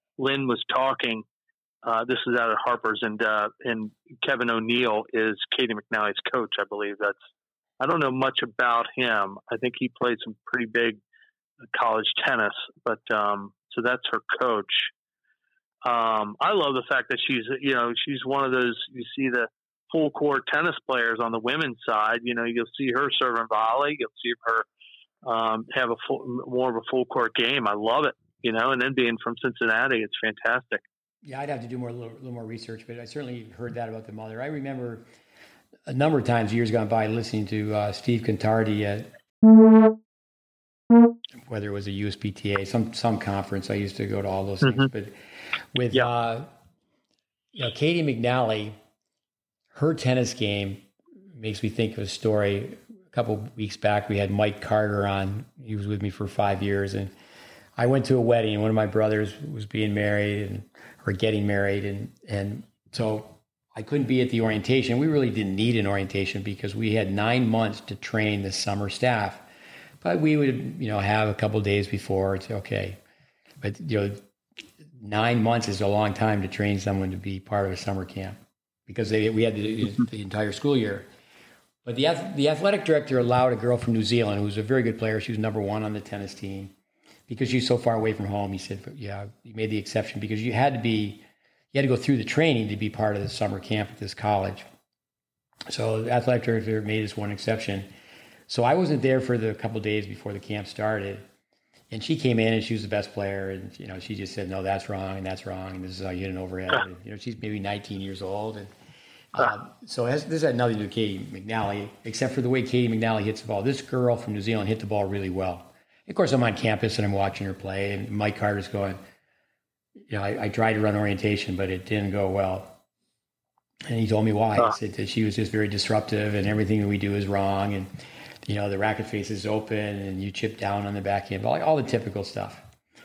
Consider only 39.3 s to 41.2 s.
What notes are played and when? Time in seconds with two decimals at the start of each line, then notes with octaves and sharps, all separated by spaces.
39.43 A3
40.90 A#3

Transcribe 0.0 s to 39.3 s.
Lynn was talking. Uh, this is out at Harper's and uh, and Kevin O'Neill is Caty McNally's coach, I believe. That's I don't know much about him. I think he played some pretty big college tennis, but um, so that's her coach. Um, I love the fact that she's you know she's one of those you see the full court tennis players on the women's side. You know you'll see her serving volley, you'll see her um, have a full, more of a full court game. I love it, you know. And then being from Cincinnati, it's fantastic. Yeah, I'd have to do more a little, little more research, but I certainly heard that about the mother. I remember a number of times years gone by listening to uh, Steve Contardi at